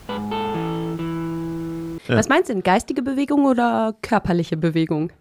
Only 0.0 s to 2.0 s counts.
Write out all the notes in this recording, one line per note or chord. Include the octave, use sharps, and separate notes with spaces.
G#2 B4
A4
E3
E3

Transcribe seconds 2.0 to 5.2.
Ja. Was meinst du denn, geistige Bewegung oder körperliche Bewegung?